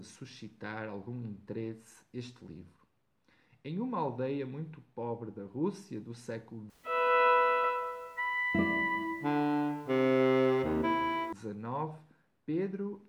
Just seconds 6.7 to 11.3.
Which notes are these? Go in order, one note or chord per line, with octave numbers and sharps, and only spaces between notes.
B4 E5
B5
E4 D5
D3
C3
D#2
E4